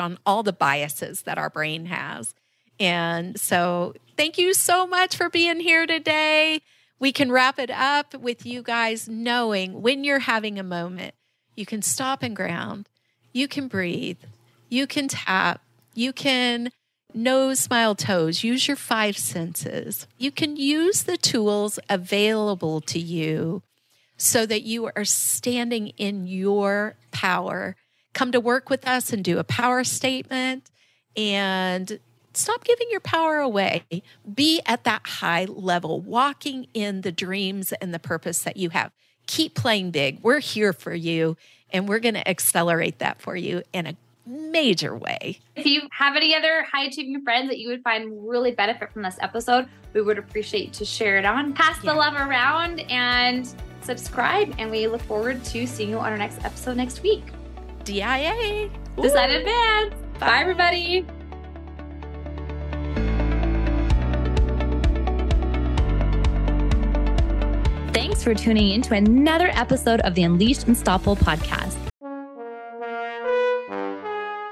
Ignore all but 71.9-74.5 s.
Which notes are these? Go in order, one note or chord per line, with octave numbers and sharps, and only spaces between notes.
C#4
A#3
A#3
B4
G2
G#4